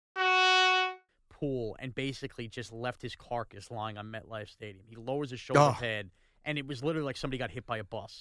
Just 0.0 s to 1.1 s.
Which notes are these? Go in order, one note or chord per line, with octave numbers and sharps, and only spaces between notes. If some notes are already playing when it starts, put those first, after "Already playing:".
F#4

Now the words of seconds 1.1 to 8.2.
Pool and basically just left his carcass lying on MetLife Stadium. He lowers his shoulder Oh. pad, and it was literally like somebody got hit by a bus.